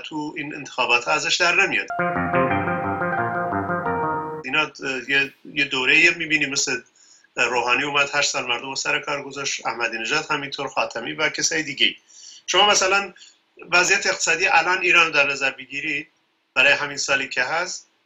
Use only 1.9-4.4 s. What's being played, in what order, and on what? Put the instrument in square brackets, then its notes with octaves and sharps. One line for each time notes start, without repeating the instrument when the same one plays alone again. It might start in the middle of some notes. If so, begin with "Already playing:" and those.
Already playing: [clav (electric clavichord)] F5
F3
F2
C3 F3
G2 G5
F3
G2
F3
G5
A#2 F5
F3
G2
F3
F2 A#4
D#3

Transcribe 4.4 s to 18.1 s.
اینا یه دوره می‌بینیم مثل روحانی اومد هر سال مردم رو سر کار گذاشت احمدی نژاد همینطور خاتمی و کسای دیگه شما مثلا وضعیت اقتصادی الان ایران در نظر بگیرید برای همین سالی که هست